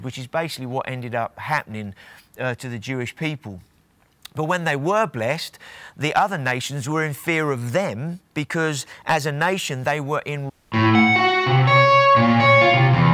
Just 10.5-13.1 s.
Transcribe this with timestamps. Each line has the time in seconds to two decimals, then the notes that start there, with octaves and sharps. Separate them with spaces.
10.74 A2
10.95 F#5
11.16 F#4
11.46 C3
11.67 C#5
12.16 A#2
12.40 C#5
12.61 F4
12.74 C3
12.93 E2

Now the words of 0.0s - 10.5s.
which is basically what ended up happening uh, to the Jewish people. But when they were blessed, the other nations were in fear of them because as a nation they were in